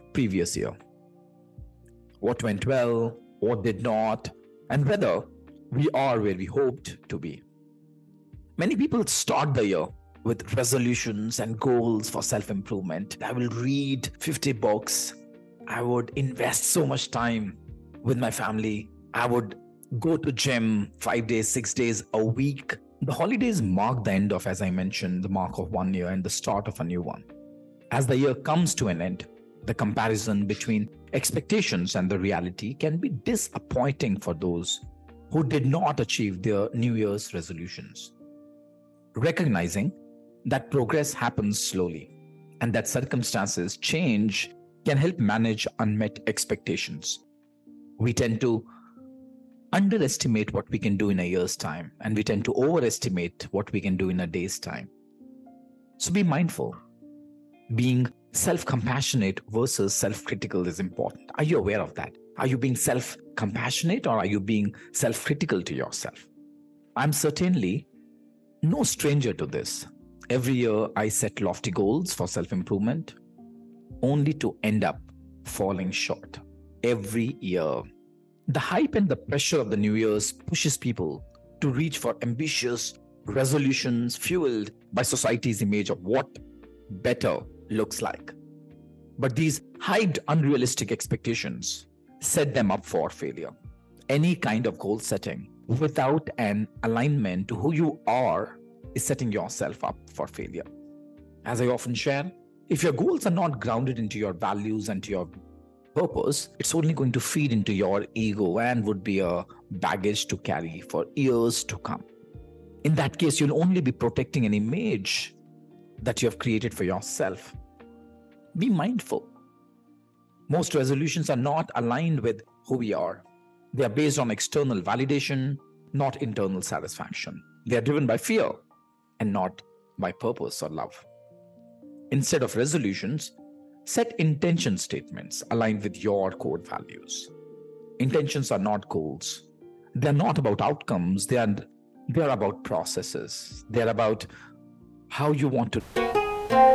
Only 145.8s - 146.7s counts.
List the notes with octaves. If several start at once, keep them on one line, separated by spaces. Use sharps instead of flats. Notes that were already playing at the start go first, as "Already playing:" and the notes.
A#3 F#4 B4
G#4
A#3 C4